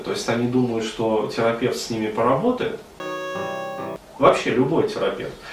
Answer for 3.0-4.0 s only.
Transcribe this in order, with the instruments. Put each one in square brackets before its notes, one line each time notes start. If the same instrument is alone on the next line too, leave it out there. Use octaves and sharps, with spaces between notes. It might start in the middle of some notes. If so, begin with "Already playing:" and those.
Already playing: [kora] D#3 F#3 B3 [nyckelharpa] C#5
[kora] C3 E3 G3 C4
C3 E3 G3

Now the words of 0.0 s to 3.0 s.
То есть они думают, что терапевт с ними поработает,